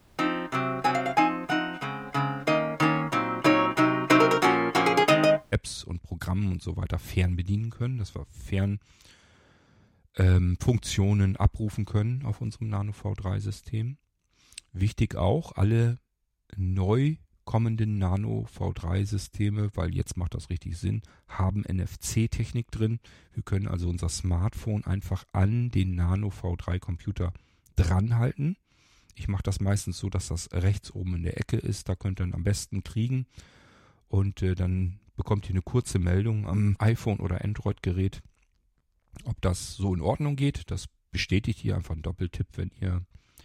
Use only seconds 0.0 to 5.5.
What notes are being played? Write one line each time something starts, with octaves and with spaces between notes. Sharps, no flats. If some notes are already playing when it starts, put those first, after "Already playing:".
F3 C4 D#4
C3 F#3 C4
C3 F#3 C4 G#5
F5
F5
F3 C4 D#4 G#5
F3 C4 D#4 F#5
C#3 G#3 C4
C#3 G#3 C4
D#3 A#3 C#4 D#5
D#3 A#3 C#4 C#5
A#2 F#3 C4 D#4
A#2 F#3 C4 D#4 C#5
C3 F#3 C4 D#4
C3 F#3 C4 D#4 C5
A#4
A#4
A#2 F3 A#3 C#4 F#4
A#2 F3 A#3 C#4 F#4
G#4
G#4
D#3 G#3 C4 D#4 D#5
D#5